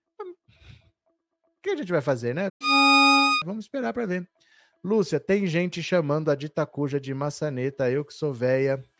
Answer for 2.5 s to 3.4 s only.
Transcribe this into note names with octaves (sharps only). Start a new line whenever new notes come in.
C#4 D#6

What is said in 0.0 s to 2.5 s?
O que a gente vai fazer, né?